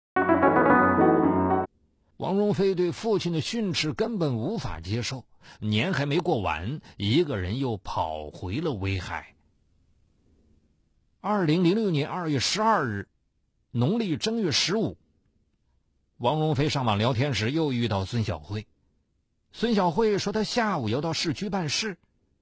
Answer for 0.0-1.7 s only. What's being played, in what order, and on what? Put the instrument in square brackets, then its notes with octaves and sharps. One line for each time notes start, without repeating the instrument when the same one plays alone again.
[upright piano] F#2 [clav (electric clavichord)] F#4
[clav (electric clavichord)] E4
[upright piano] E3 A3 D#4 F#4 [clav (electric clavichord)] C#4
[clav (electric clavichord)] B3
C#4
[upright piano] F#2 [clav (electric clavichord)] B3
[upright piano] E3 A3 D#4 F#4
F#2
F#4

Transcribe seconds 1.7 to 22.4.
王荣飞对父亲的训斥根本无法接受，年还没过完，一个人又跑回了威海。二零零六年二月十二日，农历正月十五，王荣飞上网聊天时又遇到孙小慧。孙小慧说她下午要到市区办事。